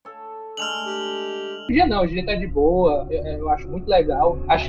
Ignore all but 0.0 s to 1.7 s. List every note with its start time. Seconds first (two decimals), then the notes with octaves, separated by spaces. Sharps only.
0.05 A4 C#5
0.57 D3 G#3 A3 F6 F7 F#7
0.86 G4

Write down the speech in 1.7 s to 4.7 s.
em dia não, hoje em dia tá de boa. Eu, eu acho muito legal. Acho